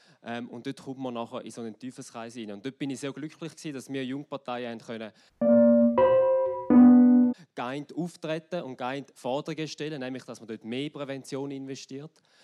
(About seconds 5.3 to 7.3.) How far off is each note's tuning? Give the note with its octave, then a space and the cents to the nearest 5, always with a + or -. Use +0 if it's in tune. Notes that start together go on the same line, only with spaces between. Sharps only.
A#3 +20 D5 +0
F#4 +5 C5 +5 B5 -20
B3 +0 D4 +0